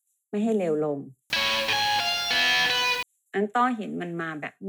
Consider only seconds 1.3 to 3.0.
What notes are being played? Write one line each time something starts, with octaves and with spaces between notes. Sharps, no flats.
E4 C#5
A2 G#5
F5
B3 E4
B4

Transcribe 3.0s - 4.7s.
นั้นต้อเห็นมันมาแบบ